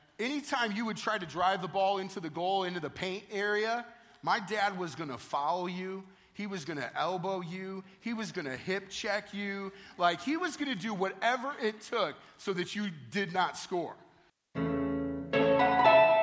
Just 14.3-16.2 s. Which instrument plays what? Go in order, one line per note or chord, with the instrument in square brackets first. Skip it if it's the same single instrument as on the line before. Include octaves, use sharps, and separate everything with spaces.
[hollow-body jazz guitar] E2 C#3 A3 C#4
E2 C#3 A3 C#4 A4 C#5
F#5 B5
B5
E5 A5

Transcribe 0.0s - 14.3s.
anytime you would try to drive the ball into the goal, into the paint area, my dad was gonna follow you. He was gonna elbow you. He was gonna hip check you. Like, he was gonna do whatever it took so that you did not score.